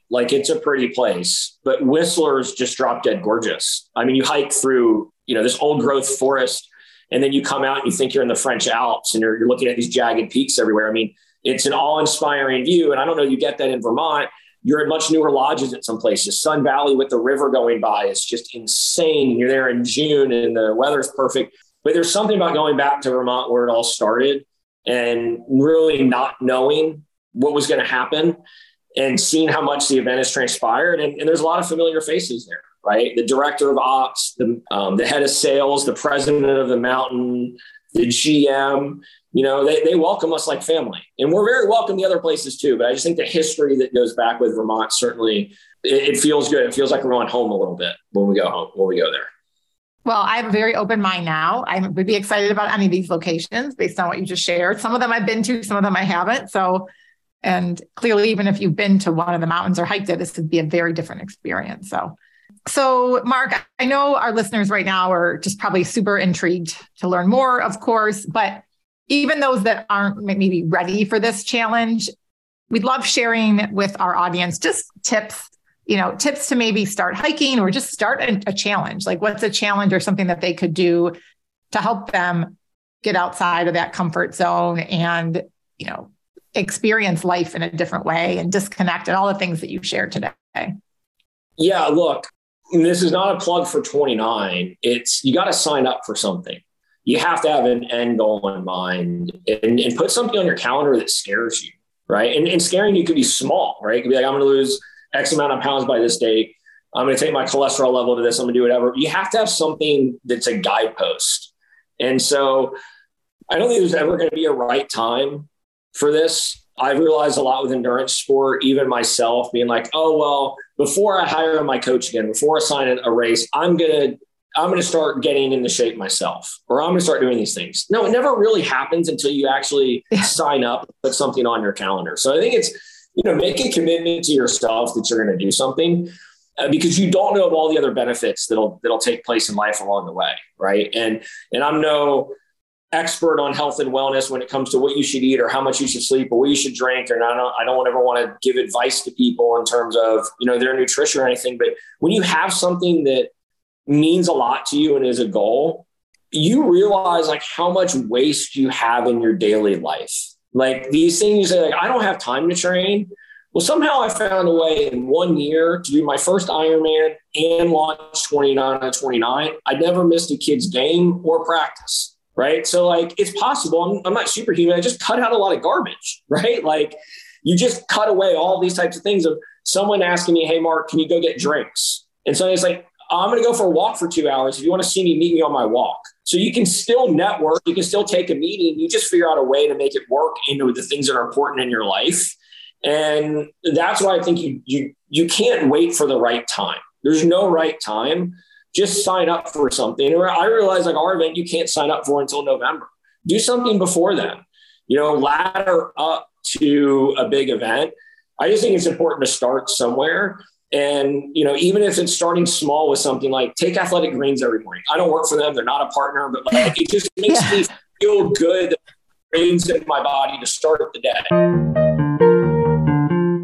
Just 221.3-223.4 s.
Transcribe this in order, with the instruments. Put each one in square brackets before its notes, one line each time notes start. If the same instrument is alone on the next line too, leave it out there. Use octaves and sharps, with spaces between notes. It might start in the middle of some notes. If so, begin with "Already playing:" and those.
[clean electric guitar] F3 [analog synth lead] D#5
[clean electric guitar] D#2
[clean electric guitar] D#2 [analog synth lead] D#5
[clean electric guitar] D3
[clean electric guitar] F3 [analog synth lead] A#4
[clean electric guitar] D#2
D#2
D3
F3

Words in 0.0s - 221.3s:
Like it's a pretty place, but Whistler's just drop dead gorgeous. I mean, you hike through, you know, this old growth forest and then you come out and you think you're in the French Alps and you're, you're looking at these jagged peaks everywhere. I mean, it's an awe inspiring view. And I don't know, you get that in Vermont. You're in much newer lodges at some places. Sun Valley with the river going by is just insane. You're there in June and the weather's perfect. But there's something about going back to Vermont where it all started and really not knowing what was going to happen and seeing how much the event has transpired. And, and there's a lot of familiar faces there right? The director of ops, the, um, the head of sales, the president of the mountain, the GM, you know, they, they welcome us like family. And we're very welcome the other places too. But I just think the history that goes back with Vermont certainly it, it feels good. It feels like we're going home a little bit when we go home, when we go there. Well, I have a very open mind now. I would be excited about any of these locations based on what you just shared. Some of them I've been to, some of them I haven't. So, and clearly, even if you've been to one of the mountains or hiked it, this would be a very different experience. So, so, Marc, I know our listeners right now are just probably super intrigued to learn more, of course, but even those that aren't maybe ready for this challenge, we'd love sharing with our audience just tips, you know, tips to maybe start hiking or just start a, a challenge. Like what's a challenge or something that they could do to help them get outside of that comfort zone and, you know, experience life in a different way and disconnect and all the things that you shared today. Yeah, look, this is not a plug for 29. It's you got to sign up for something. You have to have an end goal in mind and, and put something on your calendar that scares you, right? And, and scaring you could be small, right? It could be like, I'm going to lose X amount of pounds by this date. I'm going to take my cholesterol level to this. I'm going to do whatever. You have to have something that's a guidepost. And so I don't think there's ever going to be a right time for this. I've realized a lot with endurance sport, even myself being like, oh, well, before I hire my coach again, before I sign a race, I'm going to, I'm going to start getting into shape myself, or I'm going to start doing these things. No, it never really happens until you actually sign up, put something on your calendar. So I think it's, you know, make a commitment to yourself that you're going to do something uh, because you don't know of all the other benefits that'll, that'll take place in life along the way. Right. And, and I'm no, expert on health and wellness when it comes to what you should eat or how much you should sleep or what you should drink. And I don't, I don't ever want to give advice to people in terms of, you know, their nutrition or anything. But when you have something that means a lot to you and is a goal, you realize like how much waste you have in your daily life. Like these things say, like, I don't have time to train. Well, somehow I found a way in one year to do my first Ironman and launch 29 on 29. I never missed a kid's game or practice right? So like it's possible. I'm, I'm not superhuman. I just cut out a lot of garbage, right? Like you just cut away all these types of things of someone asking me, "Hey, Marc, can you go get drinks?" And so it's like I'm going to go for a walk for two hours. If you want to see me, meet me on my walk. So you can still network. You can still take a meeting. You just figure out a way to make it work into the things that are important in your life. And that's why I think you you you can't wait for the right time. There's no right time just sign up for something. Or I realize like our event, you can't sign up for until November. Do something before then. You know, ladder up to a big event. I just think it's important to start somewhere. And, you know, even if it's starting small with something like take athletic greens every morning. I don't work for them. They're not a partner, but like it just makes yeah. me feel good greens in my body to start the day